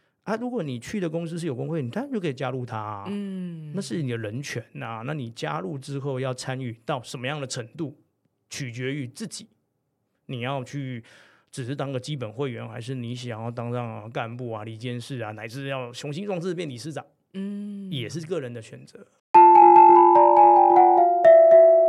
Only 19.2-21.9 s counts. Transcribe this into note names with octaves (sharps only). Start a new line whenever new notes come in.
F4 A5
G#5
F4
A5
F4
B5
D5 A#5
G#5
F4
G5
F4
F#5
F#4 F5
D5 E5
F#4 E5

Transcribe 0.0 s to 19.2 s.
啊。如果你去的公司是有工会，你当然就可以加入它、啊，嗯，那是你的人权呐、啊。那你加入之后要参与到什么样的程度，取决于自己。你要去只是当个基本会员，还是你想要当上干部啊、理监事啊，乃至要雄心壮志变理事长，嗯，也是个人的选择。